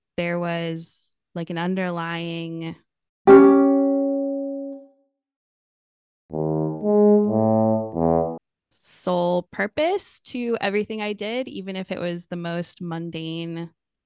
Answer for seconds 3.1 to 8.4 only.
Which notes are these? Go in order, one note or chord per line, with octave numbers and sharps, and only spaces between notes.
C#4 G4
D#2
G#3
A2
E2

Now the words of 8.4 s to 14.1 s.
soul purpose to everything I did, even if it was the most mundane